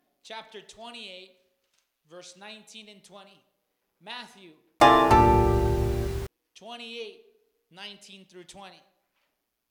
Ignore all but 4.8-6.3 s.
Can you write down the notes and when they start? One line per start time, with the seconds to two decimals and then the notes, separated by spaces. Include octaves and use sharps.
4.81 C3 E4 F4 A4 A#4 D5 G#5
5.11 D1 B1 A#2 D4 G4 A4 A5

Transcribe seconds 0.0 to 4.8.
chapter 28, verse 19 and 20. Matthew